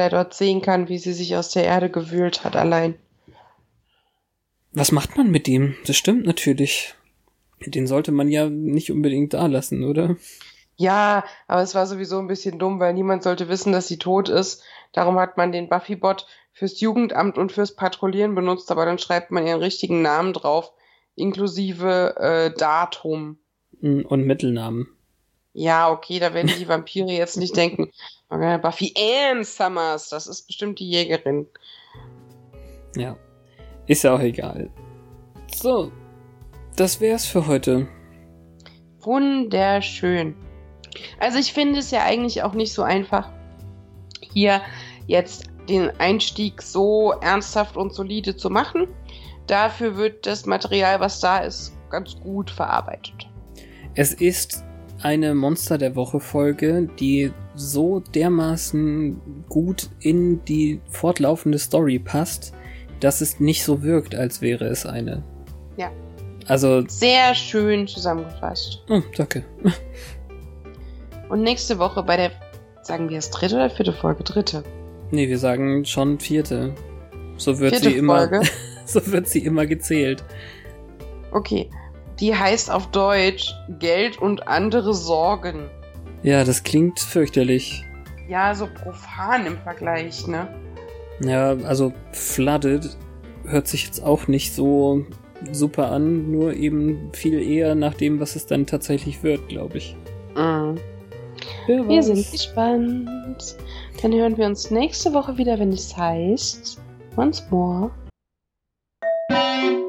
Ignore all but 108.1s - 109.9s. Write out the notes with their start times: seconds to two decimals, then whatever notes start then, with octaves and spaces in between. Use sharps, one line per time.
109.02 E5
109.30 C4 C#5 F5 G5 B5
109.62 F#4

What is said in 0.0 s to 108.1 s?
er dort sehen kann, wie sie sich aus der Erde gewühlt hat allein. Was macht man mit ihm? Das stimmt natürlich. Den sollte man ja nicht unbedingt da lassen, oder? Ja, aber es war sowieso ein bisschen dumm, weil niemand sollte wissen, dass sie tot ist. Darum hat man den Buffy-Bot fürs Jugendamt und fürs Patrouillieren benutzt, aber dann schreibt man ihren richtigen Namen drauf, inklusive äh, Datum. Und Mittelnamen. Ja, okay, da werden die Vampire jetzt nicht denken, okay, Buffy Ann Summers, das ist bestimmt die Jägerin. Ja. Ist ja auch egal. So. Das wär's für heute. Wunderschön. Also ich finde es ja eigentlich auch nicht so einfach, hier jetzt den Einstieg so ernsthaft und solide zu machen. Dafür wird das Material, was da ist, ganz gut verarbeitet. Es ist eine Monster der Woche Folge, die so dermaßen gut in die fortlaufende Story passt, dass es nicht so wirkt, als wäre es eine. Ja. Also, Sehr schön zusammengefasst. oh, danke. Und nächste Woche bei der, sagen wir es dritte oder vierte Folge? Dritte. Nee, wir sagen schon vierte. So wird Vierte sie immer, Folge. so wird sie immer gezählt. Okay. Die heißt auf Deutsch Geld und andere Sorgen. Ja, das klingt fürchterlich. Ja, so profan im Vergleich, ne? Ja, also Flooded hört sich jetzt auch nicht so super an, nur eben viel eher nach dem, was es dann tatsächlich wird, glaube ich. Mhm. Wir sind gespannt. Dann hören wir uns nächste Woche wieder, wenn es heißt Once More.